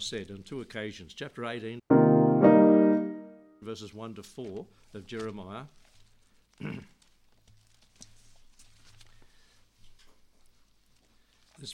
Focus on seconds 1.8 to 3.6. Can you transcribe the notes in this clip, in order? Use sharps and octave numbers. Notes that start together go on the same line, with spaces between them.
C3 D#3 A#3 F4
G3 A#3 D#4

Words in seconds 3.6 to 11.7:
verses 1 to 4 of Jeremiah. this